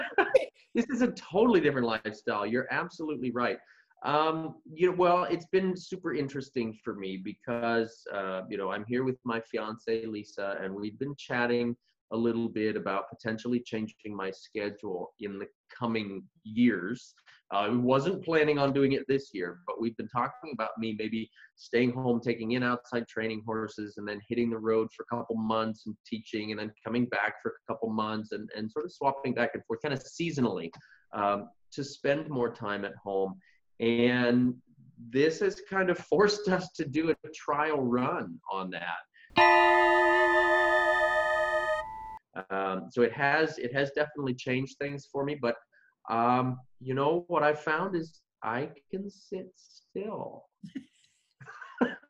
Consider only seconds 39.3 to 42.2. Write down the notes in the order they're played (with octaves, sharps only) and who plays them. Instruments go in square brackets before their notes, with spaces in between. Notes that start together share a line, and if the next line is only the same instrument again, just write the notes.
[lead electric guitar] F4 [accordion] D#5 [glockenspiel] A5 B5 B6 [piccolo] A6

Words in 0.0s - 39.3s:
this is a totally different lifestyle. You're absolutely right um, you know, well, it's been super interesting for me because uh, you know I'm here with my fiance Lisa, and we've been chatting a little bit about potentially changing my schedule in the coming years. Uh, I wasn't planning on doing it this year, but we've been talking about me maybe staying home, taking in outside training horses, and then hitting the road for a couple months and teaching, and then coming back for a couple months and, and sort of swapping back and forth, kind of seasonally, um, to spend more time at home and this has kind of forced us to do a trial run on that.